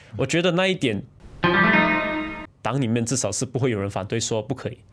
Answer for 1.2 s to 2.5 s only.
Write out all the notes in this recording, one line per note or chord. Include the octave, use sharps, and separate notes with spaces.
F3
G3
A3
D#4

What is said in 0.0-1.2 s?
我觉得那一点